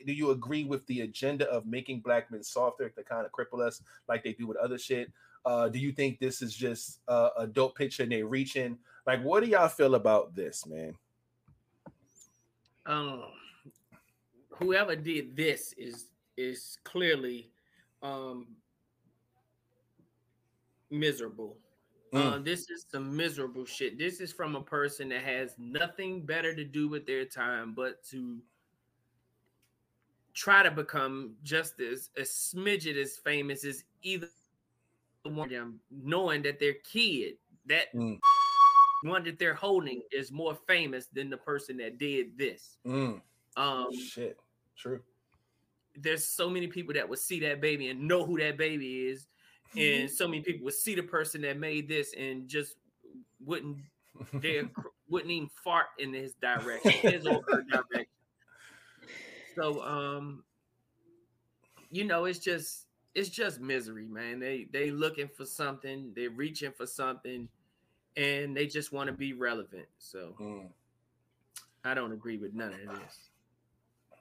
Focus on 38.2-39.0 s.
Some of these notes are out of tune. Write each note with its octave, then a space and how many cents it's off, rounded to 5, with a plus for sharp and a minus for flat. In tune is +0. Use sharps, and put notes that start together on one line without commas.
C#6 +15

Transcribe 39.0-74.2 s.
one that they're holding, is more famous than the person that did this. Mm, Um, shit, true. there's so many people that would see that baby and know who that baby is, and so many people would see the person that made this and just wouldn't they wouldn't even fart in his direction, his or her direction. So um, you know, it's just it's just misery, man. They they looking for something, they're reaching for something, and they just want to be relevant. So Mm. I don't agree with none of this.